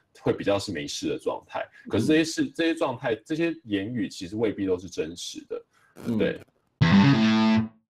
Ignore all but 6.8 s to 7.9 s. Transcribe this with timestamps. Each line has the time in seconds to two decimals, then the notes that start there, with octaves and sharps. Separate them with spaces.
6.82 E2
6.92 G2
7.03 C#3
7.13 A2